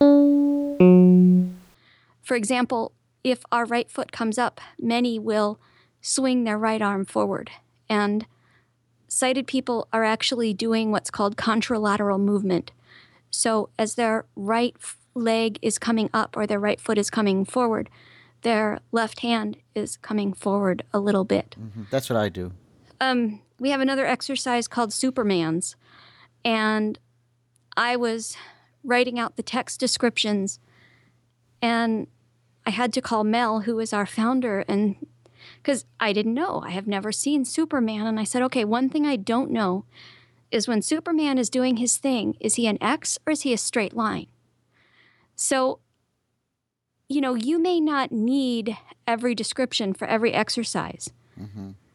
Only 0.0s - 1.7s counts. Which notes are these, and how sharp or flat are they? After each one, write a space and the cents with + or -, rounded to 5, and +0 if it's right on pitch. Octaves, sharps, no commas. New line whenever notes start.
D4 -45
F#3 -35